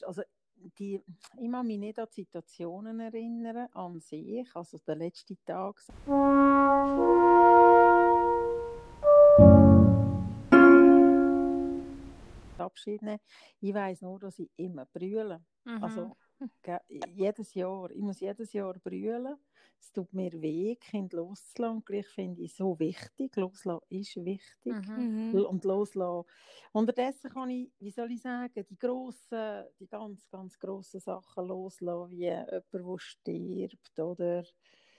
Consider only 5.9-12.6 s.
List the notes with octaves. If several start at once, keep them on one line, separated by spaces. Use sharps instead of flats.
C#4
F4 A#4
D5
F#1 F#2 A2 C#4
C#4 F4